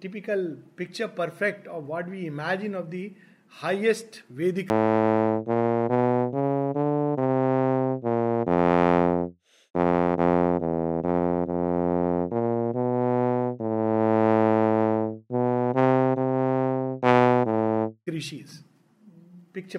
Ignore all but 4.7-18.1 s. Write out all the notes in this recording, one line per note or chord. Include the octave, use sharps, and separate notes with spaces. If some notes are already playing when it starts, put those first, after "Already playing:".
Already playing: A2
A#2
B2
C#3
D3
C3
A#2
F2
F2
F2
E2
F2
F2
A#2
B2
A2
B2
C3
C3
B2
A2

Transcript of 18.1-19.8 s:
rishis. Picture